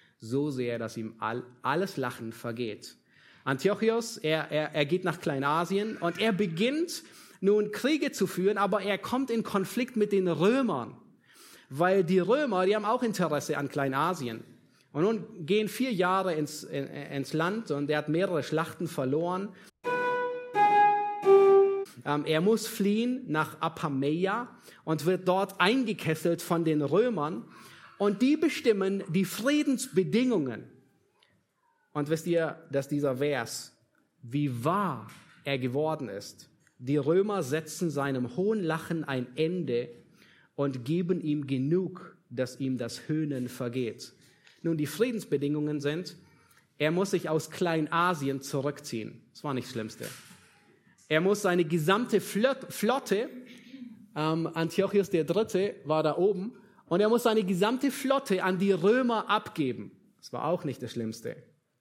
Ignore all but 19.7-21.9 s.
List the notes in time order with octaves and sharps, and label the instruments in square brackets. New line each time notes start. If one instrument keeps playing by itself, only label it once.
[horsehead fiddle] B4
G#4
G4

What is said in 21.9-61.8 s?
Ähm, er muss fliehen nach Apameia und wird dort eingekesselt von den Römern. Und die bestimmen die Friedensbedingungen. Und wisst ihr, dass dieser Vers, wie wahr er geworden ist, die Römer setzen seinem hohen Lachen ein Ende und geben ihm genug, dass ihm das Höhnen vergeht. Nun, die Friedensbedingungen sind, er muss sich aus Kleinasien zurückziehen. Das war nicht das Schlimmste. Er muss seine gesamte Flotte, ähm, Antiochus der Dritte war da oben, und er muss seine gesamte Flotte an die Römer abgeben. Das war auch nicht das Schlimmste.